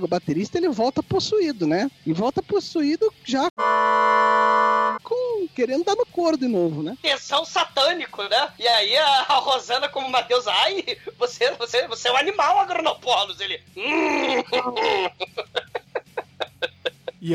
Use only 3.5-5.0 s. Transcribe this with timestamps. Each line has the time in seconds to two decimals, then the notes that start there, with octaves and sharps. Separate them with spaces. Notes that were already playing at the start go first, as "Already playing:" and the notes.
3.58 A3 B4 D5 C6